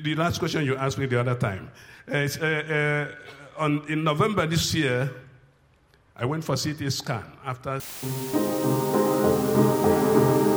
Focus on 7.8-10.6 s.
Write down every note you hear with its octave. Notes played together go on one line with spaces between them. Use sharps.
C3
G#3 C4 D#4
C3
G#3 C4 D#4
F2
C3 G#3 D#4
F2
C3 G#3 D#4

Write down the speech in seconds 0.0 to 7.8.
the last question you asked me the other time. Uh, uh, on, in November this year, I went for CT scan after